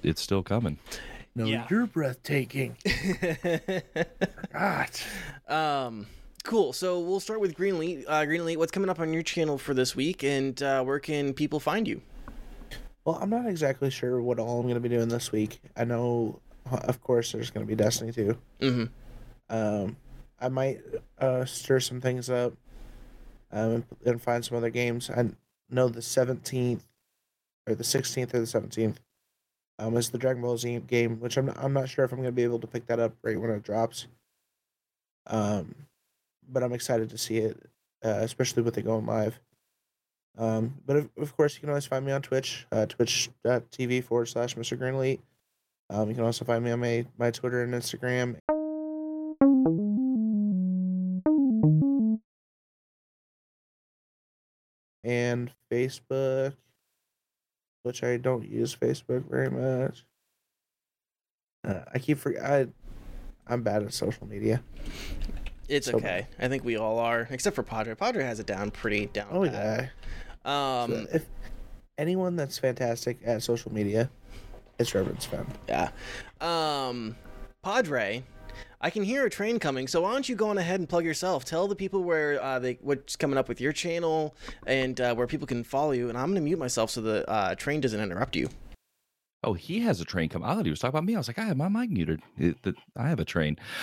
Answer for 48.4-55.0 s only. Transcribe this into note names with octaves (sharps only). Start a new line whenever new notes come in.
D#4
C#4
C4
E3
G#3
C4
A3
G#3
F#3
D#4
C#4
C4
A3
D#3
C#4
A3